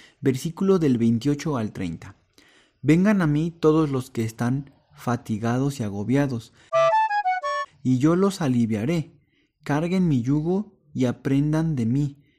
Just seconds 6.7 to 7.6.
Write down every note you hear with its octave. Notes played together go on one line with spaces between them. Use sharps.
E5 D6
A5
G#5
F#5
D5 C#6